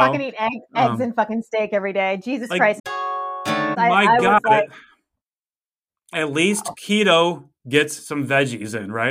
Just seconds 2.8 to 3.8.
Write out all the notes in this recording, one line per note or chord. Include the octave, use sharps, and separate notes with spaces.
F#4 G#4 C#5
D3 D#3 A3 C#5 D#5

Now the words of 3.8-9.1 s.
My I God, like, at least keto gets some veggies in, right?